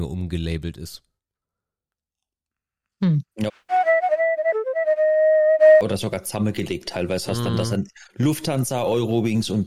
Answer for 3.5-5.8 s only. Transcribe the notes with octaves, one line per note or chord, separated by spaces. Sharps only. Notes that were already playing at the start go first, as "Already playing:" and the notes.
F#5
E5
F#5
D#5
E5
D#5
E5
A4
C5
E5
D#5
D#5
D#5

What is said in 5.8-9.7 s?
oder sogar zusammengelegt. Teilweise hast du dann, Mhm. dass dann Lufthansa, Eurowings und